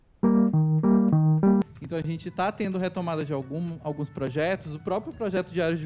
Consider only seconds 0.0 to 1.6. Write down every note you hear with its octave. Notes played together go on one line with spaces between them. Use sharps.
G3 A#3
D#3
G3 A#3
D#3
G3 A#3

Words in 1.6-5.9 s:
então a gente está tendo retomada de algum, alguns projetos, o próprio projeto Diário de